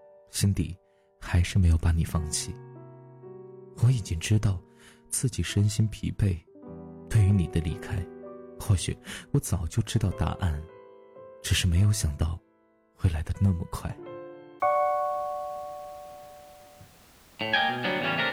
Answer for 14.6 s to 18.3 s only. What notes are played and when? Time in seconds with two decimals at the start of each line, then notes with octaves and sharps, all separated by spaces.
14.62 D5 F#5 C#6
17.41 A2
17.53 A#3 D#5 G5 G#5
17.69 B2
17.84 D2 D3 F#3 G3 B3
18.01 E2 A2 C#3 E3 G3 C#4
18.18 C3 A3 D4 A#4